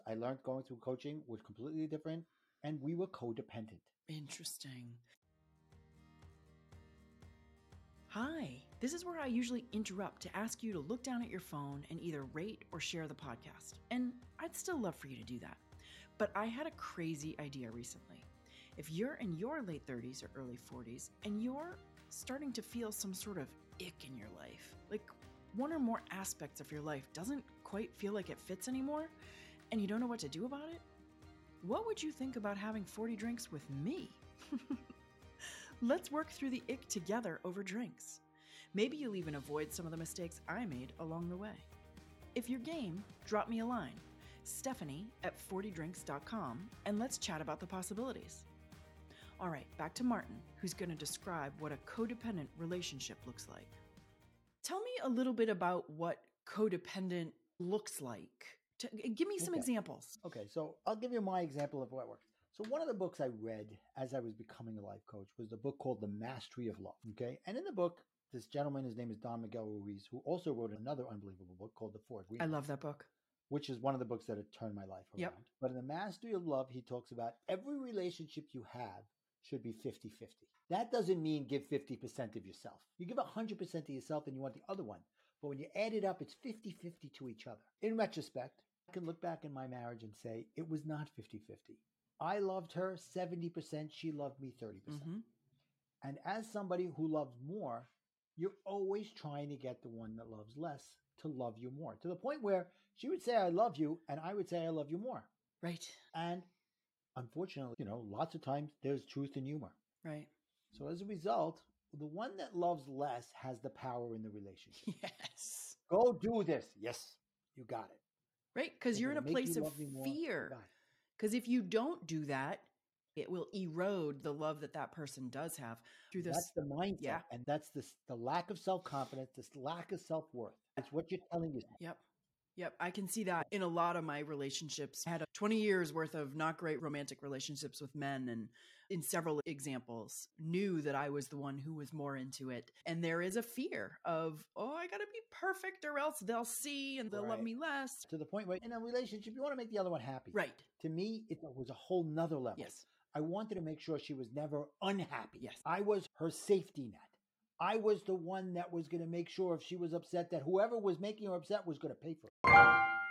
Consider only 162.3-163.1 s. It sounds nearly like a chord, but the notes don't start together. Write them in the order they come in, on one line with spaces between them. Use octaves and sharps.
C6 C7 D6 G5 F6